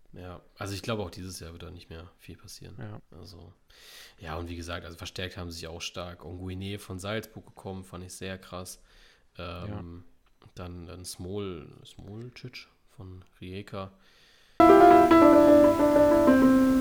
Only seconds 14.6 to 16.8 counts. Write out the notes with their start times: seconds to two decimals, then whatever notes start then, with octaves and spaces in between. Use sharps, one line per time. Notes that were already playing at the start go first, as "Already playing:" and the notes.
Already playing: E4 F4
14.69 G4
14.80 F4
14.91 E4
15.11 E4
15.22 D4
15.33 D4
15.47 D4
15.64 E4
15.79 D4
15.96 D4
16.11 E4
16.27 C4
16.42 C4